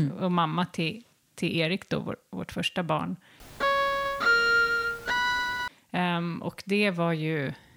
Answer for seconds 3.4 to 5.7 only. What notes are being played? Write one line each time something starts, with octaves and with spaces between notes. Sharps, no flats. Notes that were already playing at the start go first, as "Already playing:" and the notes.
C#5
A#4 F6
B5 F#6